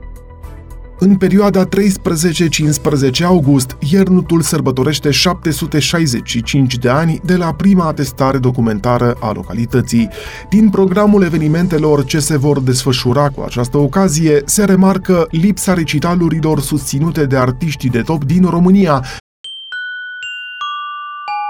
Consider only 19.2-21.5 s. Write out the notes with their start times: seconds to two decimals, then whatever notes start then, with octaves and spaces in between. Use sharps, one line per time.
19.44 G7
19.72 F#6
20.23 F7
20.61 D6
21.28 G#5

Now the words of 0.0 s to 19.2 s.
În perioada 13-15 august, Iernutul sărbătorește 765 de ani de la prima atestare documentară a localității. Din programul evenimentelor ce se vor desfășura cu această ocazie, se remarcă lipsa recitalurilor susținute de artiștii de top din România,